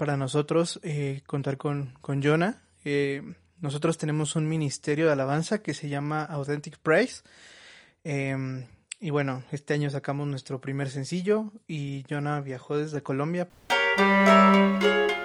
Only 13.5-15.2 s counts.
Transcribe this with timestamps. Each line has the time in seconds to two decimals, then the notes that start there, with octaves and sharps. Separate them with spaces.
13.70 G4 A#4 C#5
13.98 G3 G4
14.26 A#4 C#5 E5
14.54 C#4
14.81 F4 G#4 C#5
15.09 F4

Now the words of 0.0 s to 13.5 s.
para nosotros eh, contar con, con Jonah. Eh, nosotros tenemos un ministerio de alabanza que se llama Authentic Praise. Em, y bueno, este año sacamos nuestro primer sencillo y Jonah viajó desde Colombia